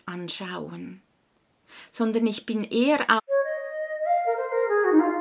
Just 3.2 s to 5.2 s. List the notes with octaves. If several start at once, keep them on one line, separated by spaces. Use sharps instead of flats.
C#5
D#5
D#5
F5
A#4
C5
A#4
G#4
F#4
D#4
F4